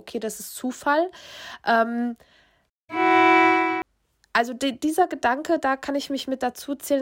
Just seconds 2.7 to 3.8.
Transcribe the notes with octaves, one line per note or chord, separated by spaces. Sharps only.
E4 F#4